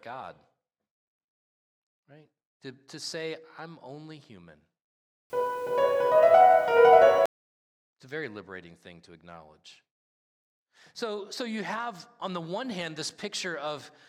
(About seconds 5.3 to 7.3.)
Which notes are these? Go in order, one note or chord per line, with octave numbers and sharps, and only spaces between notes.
B4
B4
C#5
B4
D#5
E5
F#5
A#4
B4
F#5
E5
C#5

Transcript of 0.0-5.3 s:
God. Right? To, to say, I'm only human.